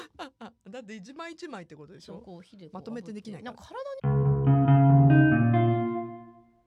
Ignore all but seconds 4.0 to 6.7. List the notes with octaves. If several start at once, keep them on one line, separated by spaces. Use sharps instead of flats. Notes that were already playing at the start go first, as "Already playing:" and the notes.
C#2
C#2
C#3
C#3
D#2
D#4
A#2
F4